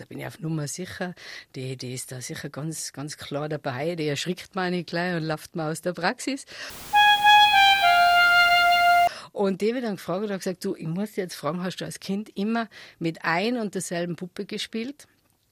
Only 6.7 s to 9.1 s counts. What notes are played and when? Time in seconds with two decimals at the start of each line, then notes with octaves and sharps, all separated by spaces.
6.93 G#5
7.24 G#5
7.52 G5
7.82 F5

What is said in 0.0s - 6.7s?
da bin ich auf Nummer sicher, die, die ist da sicher ganz, ganz klar dabei, die erschrickt mich nicht gleich und läuft mal aus der Praxis.